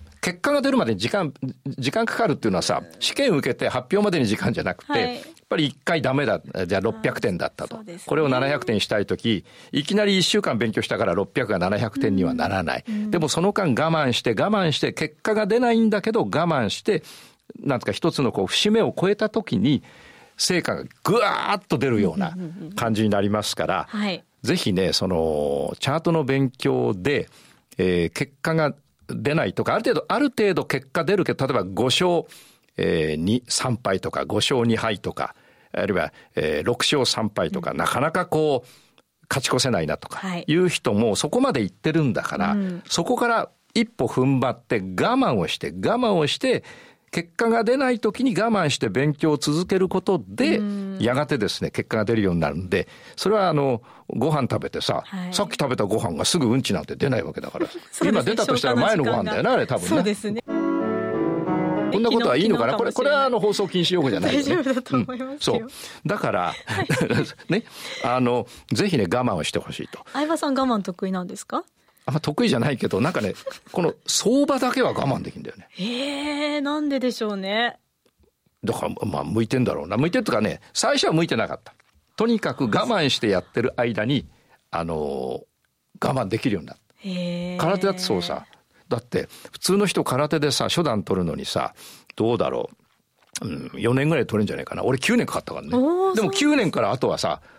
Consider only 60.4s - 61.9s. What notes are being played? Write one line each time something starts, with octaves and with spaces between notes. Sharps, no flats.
F#3 A3 C#4 E4
A2 F#3 A3
D#2 C#3 E3
G#2 D#3 F#3
C#3 G#3 D#4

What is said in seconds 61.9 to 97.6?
こんなことはいいのかな？これ、これはあの放送禁止用語じゃない、ね、大丈夫だと思います、うん、そう。だから、ね、あの、ぜひね、我慢をしてほしいと。相葉さん我慢得意なんですか？あんま得意じゃないけど、なんかね、この相場だけは我慢できるんだよね。ええー、なんででしょうね。だから、まあ、向いてんだろうな。向いてるとかね、最初は向いてなかった。とにかく我慢してやってる間に、あのー、我慢できるようになった。空手だってそうさ。だって、普通の人空手でさ、初段取るのにさ、どうだろう。うん、4年ぐらい取れるんじゃないかな。俺9年かかったからね。でも9年からあとはさ、